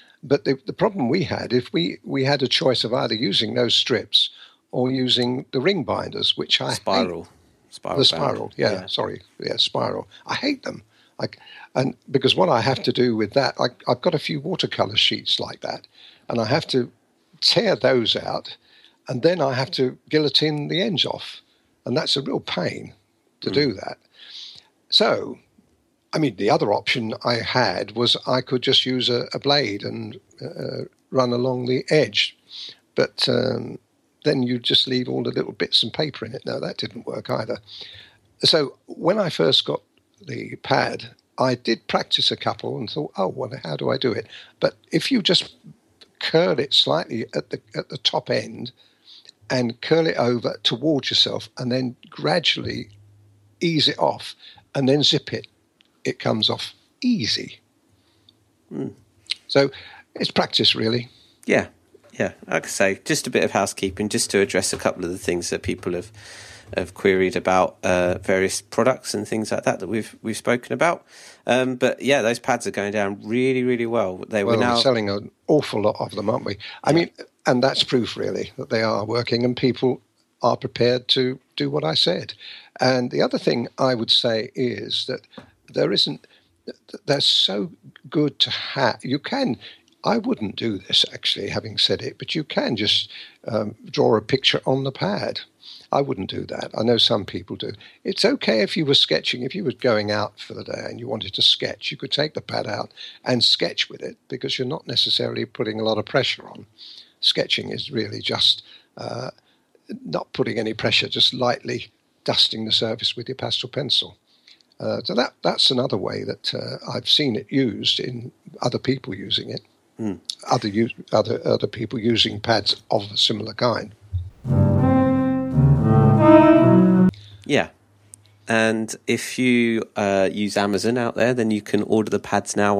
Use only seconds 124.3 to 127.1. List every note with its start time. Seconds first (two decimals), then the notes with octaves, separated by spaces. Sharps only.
124.46 F#1 G2
124.80 C4
125.52 D#2 C#3
125.81 C#2 A2
126.21 D#4 E4
126.58 B2 F#3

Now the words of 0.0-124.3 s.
but the, the problem we had, if we we had a choice of either using those strips or using the ring binders, which I hate. Spiral, spiral, the spiral. Yeah, sorry, yeah, spiral. I hate them. Like, and because what I have to do with that, I, I've got a few watercolor sheets like that, and I have to tear those out, and then I have to guillotine the ends off, and that's a real pain to hmm. do that. So, I mean, the other option I had was I could just use a, a blade and uh, run along the edge, but um, then you just leave all the little bits and paper in it. No, that didn't work either. So when I first got the pad, I did practice a couple and thought, oh, well, how do I do it? But if you just curl it slightly at the at the top end and curl it over towards yourself, and then gradually ease it off, and then zip it, it comes off easy. So it's practice, really. Yeah, yeah. Like I say, just a bit of housekeeping, just to address a couple of the things that people have have queried about uh, various products and things like that that we've we've spoken about. Um, but yeah, those pads are going down really, really well. They Well, were now we're selling an awful lot of them, aren't we? I mean, and that's proof, really, that they are working and people are prepared to do what I said. And the other thing I would say is that there isn't, they're so good to have. You can, I wouldn't do this actually, having said it, but you can just um, draw a picture on the pad. I wouldn't do that. I know some people do. It's okay if you were sketching, if you were going out for the day and you wanted to sketch, you could take the pad out and sketch with it because you're not necessarily putting a lot of pressure on. Sketching is really just uh, not putting any pressure, just lightly dusting the surface with your pastel pencil. Uh, so that that's another way that uh, I've seen it used in other people using it, other use, other other people using pads of a similar kind.